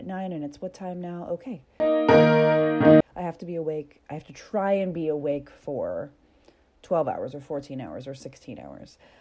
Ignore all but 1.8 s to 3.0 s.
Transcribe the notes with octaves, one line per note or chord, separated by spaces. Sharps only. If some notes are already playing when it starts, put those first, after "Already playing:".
Already playing: A#3 D#4
D#3 A#3 D#4 A#4
D#3 A#3 D#4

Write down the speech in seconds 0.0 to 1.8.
at nine and it's what time now? Okay,